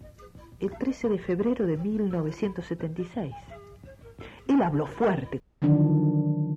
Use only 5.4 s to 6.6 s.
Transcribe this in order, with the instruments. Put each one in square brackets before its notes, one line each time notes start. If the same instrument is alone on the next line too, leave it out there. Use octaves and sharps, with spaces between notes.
[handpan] D3 D#3 F3 F#3 D4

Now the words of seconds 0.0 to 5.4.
el 13 de febrero de 1976. Él habló fuerte